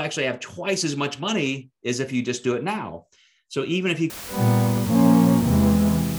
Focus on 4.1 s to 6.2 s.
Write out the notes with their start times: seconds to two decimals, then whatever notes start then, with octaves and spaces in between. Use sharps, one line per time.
4.31 A#2 G3 B3
4.87 A#2 F3 A#3 C#4
5.43 E2 C3 E3 G#3